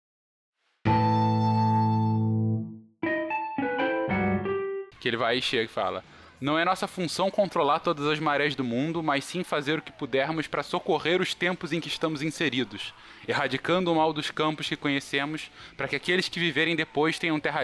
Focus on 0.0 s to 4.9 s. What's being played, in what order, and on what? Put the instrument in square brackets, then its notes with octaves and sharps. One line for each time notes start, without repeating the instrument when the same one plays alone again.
[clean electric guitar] A2 E3 [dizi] A5
[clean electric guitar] E4 D#5
A5
C#4 B4
E4 A4 C5 G5 B5
C#2 G2 F#3 G3 F#5
G4